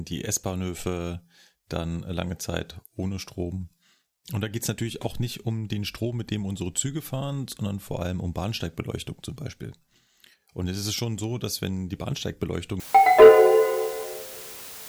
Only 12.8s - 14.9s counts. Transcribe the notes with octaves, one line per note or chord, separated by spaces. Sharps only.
G5
F#5
F#4 A4 C5 D#5